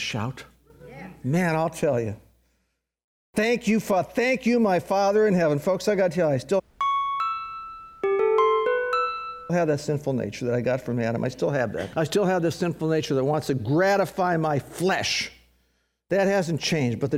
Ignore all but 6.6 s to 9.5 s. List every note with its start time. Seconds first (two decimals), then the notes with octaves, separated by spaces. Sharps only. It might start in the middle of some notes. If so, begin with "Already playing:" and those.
6.81 C#6
7.20 E6
8.04 G4
8.19 A4
8.38 C6
8.66 B4
8.93 E6